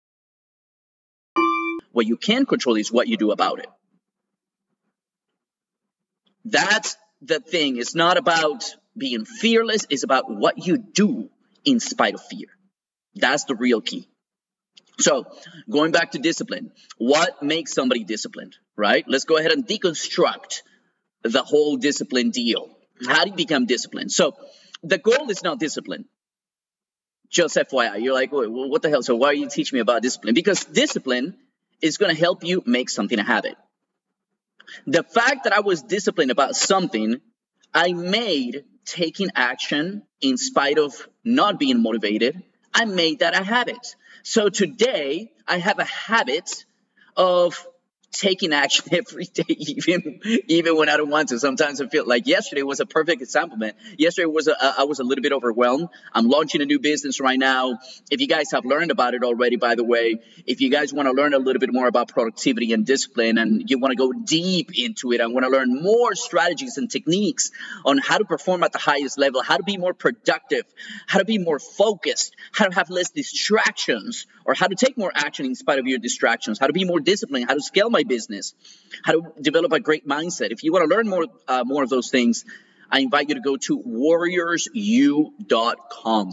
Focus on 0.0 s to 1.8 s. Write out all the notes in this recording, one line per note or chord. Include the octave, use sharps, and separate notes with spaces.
E4 C6 D6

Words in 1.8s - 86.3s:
What you can control is what you do about it. That's the thing. It's not about being fearless, it's about what you do in spite of fear. That's the real key. So, going back to discipline, what makes somebody disciplined, right? Let's go ahead and deconstruct the whole discipline deal. How do you become disciplined? So, the goal is not discipline. Just FYI, you're like, well, what the hell? So, why are you teaching me about discipline? Because discipline is going to help you make something a habit. The fact that I was disciplined about something, I made taking action in spite of not being motivated, I made that a habit. So today I have a habit of taking action every day, even even when I don't want to. Sometimes I feel like yesterday was a perfect example, man. Yesterday was a, I was a little bit overwhelmed. I'm launching a new business right now. If you guys have learned about it already, by the way, if you guys want to learn a little bit more about productivity and discipline, and you want to go deep into it, I want to learn more strategies and techniques on how to perform at the highest level, how to be more productive, how to be more focused, how to have less distractions, or how to take more action in spite of your distractions, how to be more disciplined, how to scale my business, how to develop a great mindset. If you want to learn more uh, more of those things, I invite you to go to warriorsu.com.